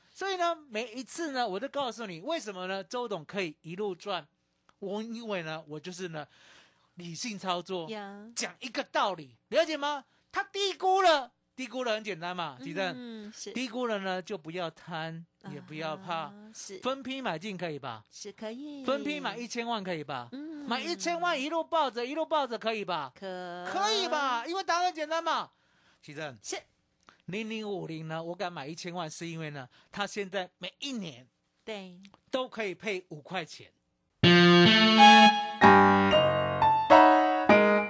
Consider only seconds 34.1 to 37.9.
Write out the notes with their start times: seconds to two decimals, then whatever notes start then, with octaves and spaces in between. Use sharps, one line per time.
34.24 F3
34.66 A3
34.98 G#5
35.61 G2 G4 G#5 A#6
36.11 F#1 D#5 F7
36.62 A5
36.90 D#4 C#5 E5 F#5 A#5 B5
37.49 G#3 A#4 D#5 D7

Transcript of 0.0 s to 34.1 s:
所以呢，每一次呢，我都告诉你为什么呢？周董可以一路赚，我因为呢，我就是呢理性操作，呀，讲一个道理，了解吗？他低估了，低估了很简单嘛，吉正。嗯，是低估了呢，就不要贪，也不要怕，啊是分批买进可以吧？是可以分批买一千万可以吧？嗯买一千万一路抱着，一路抱着可以吧？可可以？吧？因为答案简单嘛。其正是零零五零呢，我敢买一千万，是因为呢，它现在每一年对，都可以配五块钱。